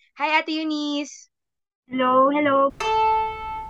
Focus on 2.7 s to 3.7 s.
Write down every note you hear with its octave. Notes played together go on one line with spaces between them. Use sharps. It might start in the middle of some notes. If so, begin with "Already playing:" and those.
A4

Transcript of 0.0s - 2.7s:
Hi Ate Eunice! Hello, hello.